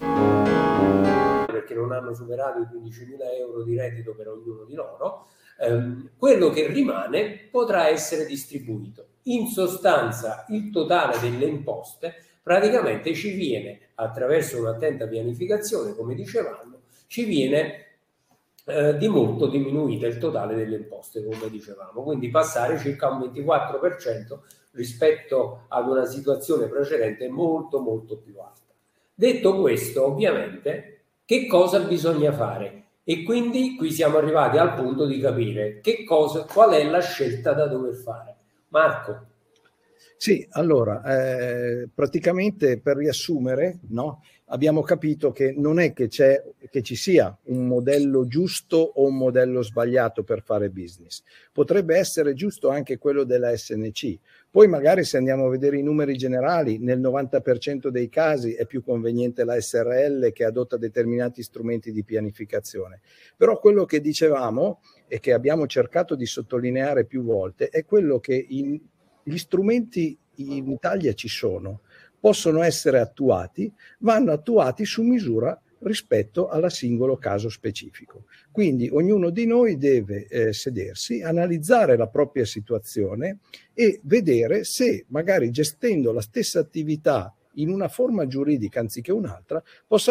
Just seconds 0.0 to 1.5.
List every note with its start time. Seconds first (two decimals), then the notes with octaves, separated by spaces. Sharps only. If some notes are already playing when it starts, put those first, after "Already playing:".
Already playing: C#3 E3 A#3 C#4 G#4
0.16 G#2 C#3
0.45 E3 A#3 C#4 G#4
0.75 G2 C#3
1.04 G#3 C#4 G4
1.34 C#3